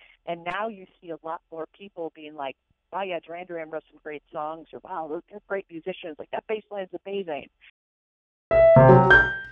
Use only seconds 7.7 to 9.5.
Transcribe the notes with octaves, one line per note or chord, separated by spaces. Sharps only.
E5
C3
F#3
G6